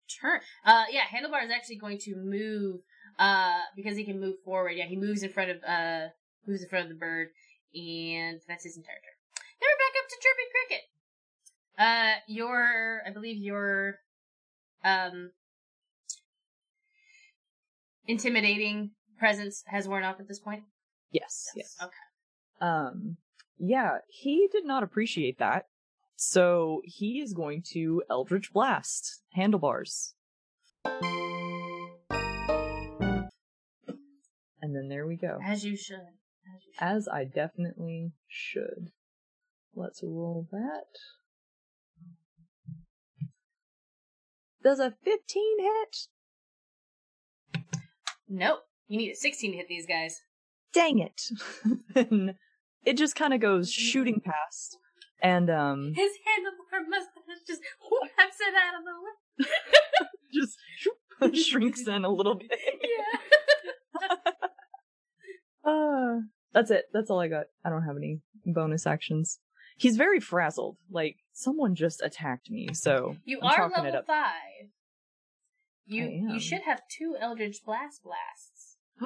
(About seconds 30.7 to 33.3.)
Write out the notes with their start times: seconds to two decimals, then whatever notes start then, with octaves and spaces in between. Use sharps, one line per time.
30.85 C4 A4 G5
31.01 F3 C6 D7
32.10 G1 G4 A#4 E5 A#5 D#7
32.49 D#3 A4 D#5
33.00 A#1 G3 F#5